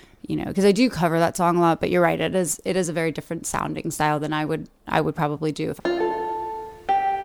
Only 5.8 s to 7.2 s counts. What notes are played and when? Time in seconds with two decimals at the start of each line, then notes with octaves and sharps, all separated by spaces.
5.85 F4
6.00 A4
6.89 G4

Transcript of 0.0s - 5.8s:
you know because I do cover that song a lot but you're right it is it is a very different sounding style than I would I would probably do if